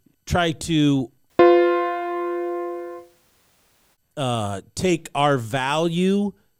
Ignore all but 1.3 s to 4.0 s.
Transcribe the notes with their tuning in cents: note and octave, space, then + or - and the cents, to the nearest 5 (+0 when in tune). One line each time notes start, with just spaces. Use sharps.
F4 +0 B4 +40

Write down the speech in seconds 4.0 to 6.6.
uh, take our value